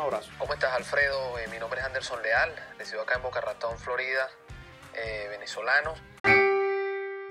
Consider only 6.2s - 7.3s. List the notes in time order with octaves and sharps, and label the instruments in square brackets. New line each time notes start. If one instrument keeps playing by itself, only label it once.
[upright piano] G4 G6 B6 C#7 D7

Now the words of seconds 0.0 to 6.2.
abrazo. ¿Cómo estás, Alfredo? Eh, mi nombre es Anderson Leal, resido acá en Boca Ratón, Florida, eh, venezolano.